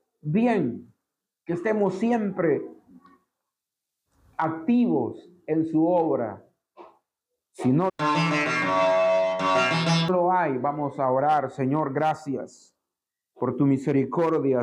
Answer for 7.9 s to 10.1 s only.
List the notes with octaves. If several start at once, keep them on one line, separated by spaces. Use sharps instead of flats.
D3
E3
D3
B2
F#2
F#2
B2
E3
E3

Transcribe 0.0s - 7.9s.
bien, que estemos siempre activos en su obra. Si no